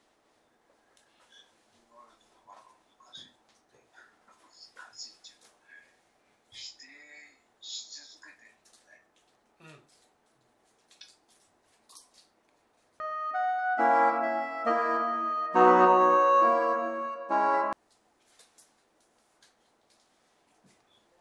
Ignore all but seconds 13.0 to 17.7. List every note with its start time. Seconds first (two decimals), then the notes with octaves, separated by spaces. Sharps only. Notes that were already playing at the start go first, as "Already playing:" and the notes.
Already playing: D#5
13.34 F#5
13.78 A#3 C#4 E4 E5
14.23 E5
14.66 A#3 E4 D#5
15.54 F#3 B3 D#4 F#4 C#5
15.66 B4
15.79 C#5
16.41 A#3 E4
17.30 G#3 C#4 E4 C#5
17.53 E5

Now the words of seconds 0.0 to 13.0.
言われるとまあ難しいことで難しいっていうか否定し続けてるんだねうん